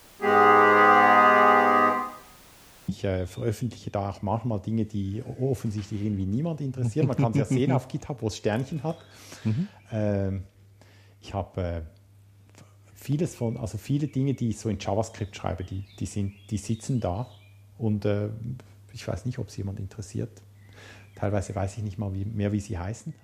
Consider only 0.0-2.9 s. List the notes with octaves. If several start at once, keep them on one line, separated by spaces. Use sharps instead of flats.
G#2 G#3 B3 G4 G#4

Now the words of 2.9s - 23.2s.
ich äh, veröffentliche da auch manchmal Dinge, die offensichtlich irgendwie niemand interessieren. Man kann es ja sehen auf GitHub, wo es Sternchen hat. Mhm. Ähm, ich habe äh, vieles von, also viele Dinge, die ich so in JavaScript schreibe, die, die, sind, die sitzen da und äh, ich weiß nicht, ob es jemand interessiert. Teilweise weiß ich nicht mal wie, mehr, wie sie heißen.